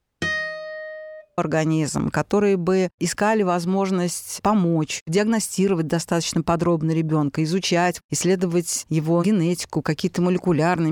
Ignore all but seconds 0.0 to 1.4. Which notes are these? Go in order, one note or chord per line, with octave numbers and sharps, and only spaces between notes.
D#5